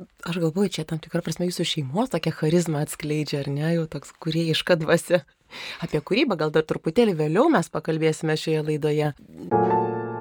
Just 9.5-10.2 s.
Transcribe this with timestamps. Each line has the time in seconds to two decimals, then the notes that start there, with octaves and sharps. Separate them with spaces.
9.51 A#2 F#3 A3 G#5
9.70 A5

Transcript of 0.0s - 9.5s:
aš galvoju, čia tam tikrą prasme jūsų šeimos tokia charizma atskleidžia, ar ne, jau toks kuriejiška dvasia. Apie kūrybą gal dar truputėlį vėliau mes pakalbėsime šioje laidoje.